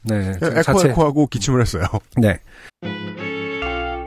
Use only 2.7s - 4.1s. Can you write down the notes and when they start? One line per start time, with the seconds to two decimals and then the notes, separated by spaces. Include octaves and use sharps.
2.83 G#2 F3 B4
3.16 C#4 A4 C#5
3.62 B1 F4 F5 G5 D6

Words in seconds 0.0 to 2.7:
네, 에코 자체 에코하고 기침을 했어요. 네.